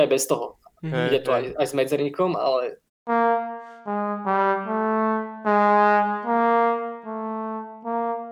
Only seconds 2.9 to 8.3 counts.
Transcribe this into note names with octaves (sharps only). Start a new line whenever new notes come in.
A#3
G#3
G3
A3
G#3
A#3
A3
A#3